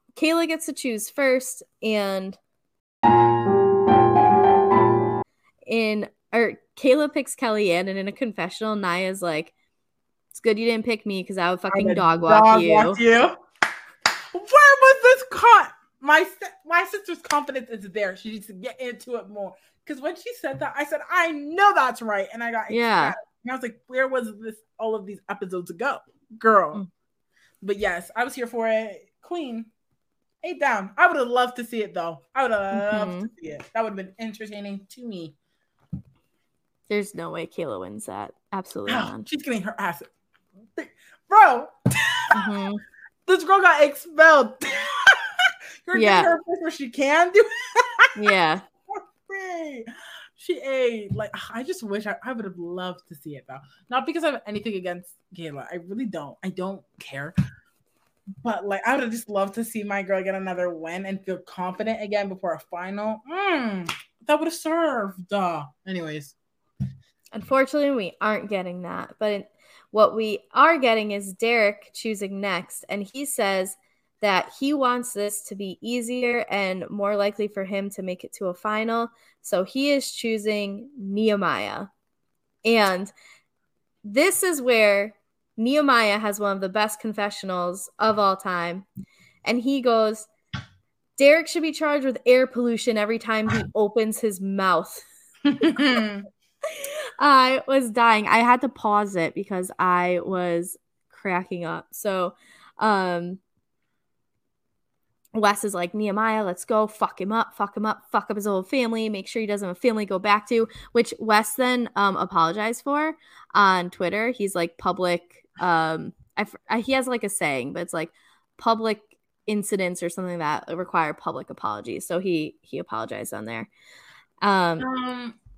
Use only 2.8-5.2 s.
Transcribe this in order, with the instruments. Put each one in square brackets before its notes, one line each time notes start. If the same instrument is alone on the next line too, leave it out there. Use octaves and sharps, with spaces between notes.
[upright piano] A#2 G#5 A#5
G3
A#2 G5 A5
F#5 G#5
G3
G5 A5
A#2 A5 B5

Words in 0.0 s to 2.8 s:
Kailah gets to choose first, and